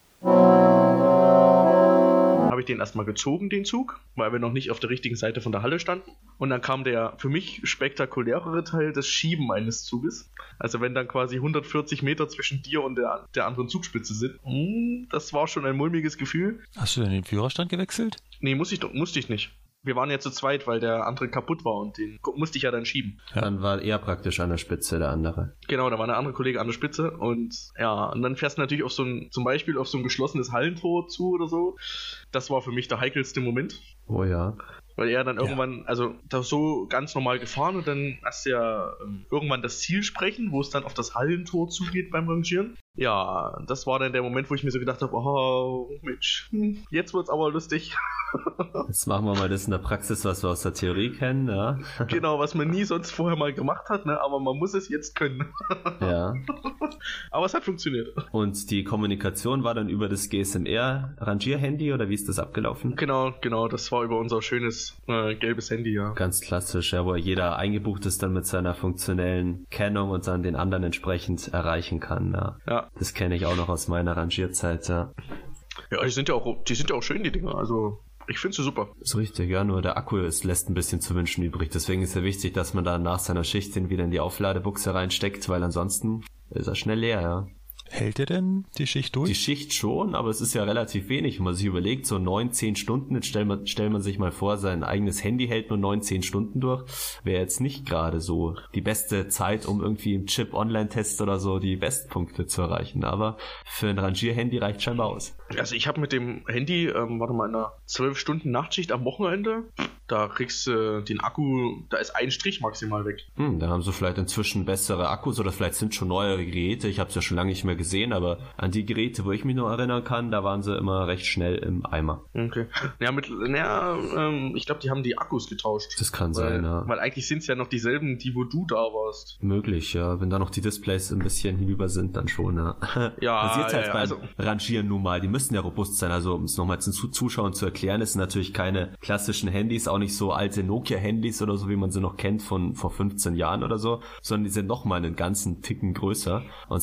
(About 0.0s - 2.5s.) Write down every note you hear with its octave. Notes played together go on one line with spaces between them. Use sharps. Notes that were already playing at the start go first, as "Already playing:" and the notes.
B2 F#3 C4 E4
C3 F#3 C4
F#3 C4 E4
A2 E3 B3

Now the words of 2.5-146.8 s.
habe ich den erstmal gezogen, den Zug, weil wir noch nicht auf der richtigen Seite von der Halle standen. Und dann kam der für mich spektakulärere Teil, das Schieben eines Zuges. Also wenn dann quasi 140 Meter zwischen dir und der, der anderen Zugspitze sind. Hm, das war schon ein mulmiges Gefühl. Hast du denn den Führerstand gewechselt? Nee, muss ich, musste ich nicht wir waren ja zu zweit, weil der andere kaputt war und den musste ich ja dann schieben. Ja. Dann war er praktisch an der Spitze, der andere. Genau, da war der andere Kollege an der Spitze und ja, und dann fährst du natürlich auf so ein, zum Beispiel auf so ein geschlossenes Hallentor zu oder so. Das war für mich der heikelste Moment. Oh ja. Weil er dann irgendwann, ja. also da so ganz normal gefahren und dann hast du ja ähm, irgendwann das Ziel sprechen, wo es dann auf das Hallentor zugeht beim Rangieren. Ja, das war dann der Moment, wo ich mir so gedacht habe, oh Mensch, hm, jetzt wird's aber lustig. Jetzt machen wir mal das in der Praxis, was wir aus der Theorie kennen, ja. Genau, was man nie sonst vorher mal gemacht hat, ne? aber man muss es jetzt können. Ja. Aber es hat funktioniert. Und die Kommunikation war dann über das GSMR-Rangierhandy oder wie ist das abgelaufen? Genau, genau, das war über unser schönes äh, gelbes Handy, ja. Ganz klassisch, ja, wo jeder eingebucht ist dann mit seiner funktionellen Kennung und dann den anderen entsprechend erreichen kann, ja. Ja. Das kenne ich auch noch aus meiner Rangierzeit, ja. Ja, die sind ja auch, die sind ja auch schön, die Dinger. Also ich finde sie super. Ist richtig, ja, nur der Akku ist, lässt ein bisschen zu wünschen übrig. Deswegen ist ja wichtig, dass man da nach seiner Schicht den wieder in die Aufladebuchse reinsteckt, weil ansonsten ist er schnell leer, ja. Hält er denn die Schicht durch? Die Schicht schon, aber es ist ja relativ wenig. Wenn man sich überlegt, so neun, zehn Stunden, jetzt stellt man, stellt man sich mal vor, sein eigenes Handy hält nur neun, zehn Stunden durch, wäre jetzt nicht gerade so die beste Zeit, um irgendwie im Chip-Online-Test oder so die Bestpunkte zu erreichen. Aber für ein Rangierhandy reicht scheinbar aus. Also ich habe mit dem Handy, ähm, warte mal, in einer zwölf Stunden Nachtschicht am Wochenende, da kriegst du äh, den Akku, da ist ein Strich maximal weg. Hm, dann haben sie vielleicht inzwischen bessere Akkus oder vielleicht sind schon neuere Geräte. Ich habe es ja schon lange nicht mehr gesehen, aber an die Geräte, wo ich mich noch erinnern kann, da waren sie immer recht schnell im Eimer. Okay. Ja, mit, ja ähm, ich glaube, die haben die Akkus getauscht. Das kann weil, sein, ja. Weil eigentlich sind es ja noch dieselben, die wo du da warst. Möglich, ja. Wenn da noch die Displays ein bisschen hinüber sind, dann schon, ja. Ja, jetzt halt ja, beim also, Rangieren nun mal. Die müssen ja robust sein. Also um es nochmal zu Zuschauern zu erklären, es sind natürlich keine klassischen Handys, auch nicht so alte Nokia-Handys oder so, wie man sie noch kennt von vor 15 Jahren oder so, sondern die sind nochmal einen ganzen Ticken größer und